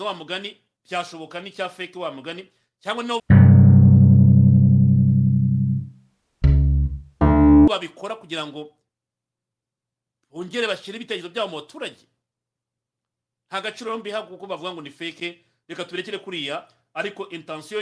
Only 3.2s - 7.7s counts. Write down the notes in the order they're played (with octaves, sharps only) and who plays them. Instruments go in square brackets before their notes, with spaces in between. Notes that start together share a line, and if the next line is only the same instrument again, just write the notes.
[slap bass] G2 C3 F#3
[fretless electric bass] C#2
[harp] D2